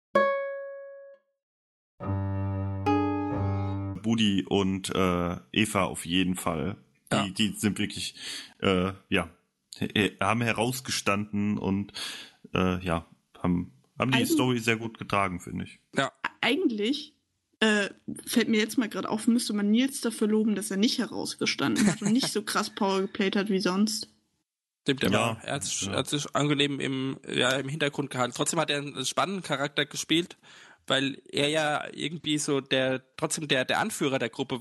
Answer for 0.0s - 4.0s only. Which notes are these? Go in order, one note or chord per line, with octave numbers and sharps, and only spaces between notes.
C#5
G2
D4 G#4
G2